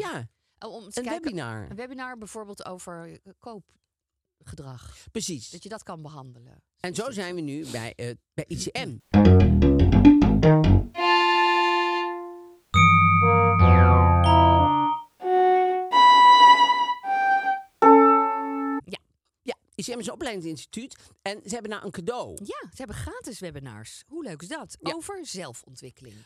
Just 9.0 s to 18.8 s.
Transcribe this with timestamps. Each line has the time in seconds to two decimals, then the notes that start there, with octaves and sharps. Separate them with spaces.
9.14 G#2
9.25 F#2
9.40 D#1
9.62 C#2
9.79 F1
9.92 G1
10.05 D4
10.22 G#1
10.43 D#3
10.64 F#1
10.97 F4 A5
12.74 G2 E3 F3 D#6 C#7 D7
13.22 A#3
13.59 F2 B2
13.89 C#3
14.24 E4 A#5 G7
14.58 D4
15.23 F#4
15.93 B5
17.06 G5
17.82 C#4 A4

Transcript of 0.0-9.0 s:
ja, Oh, Om een kijken, webinar. Een webinar bijvoorbeeld over koopgedrag. Precies. Dat je dat kan behandelen. En zo zijn we nu bij, bij ICM.